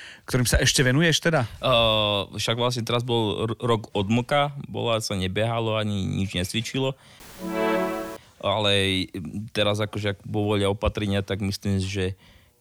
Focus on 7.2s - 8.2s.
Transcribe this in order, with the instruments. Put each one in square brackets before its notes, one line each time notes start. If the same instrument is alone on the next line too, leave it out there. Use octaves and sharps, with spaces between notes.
[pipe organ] F#3 A3 E4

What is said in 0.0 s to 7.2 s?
ktorým sa ešte venuješ teda? Uh, však vlastne teraz bol rok odmlka, bola sa nebehalo, ani nič nesvičilo,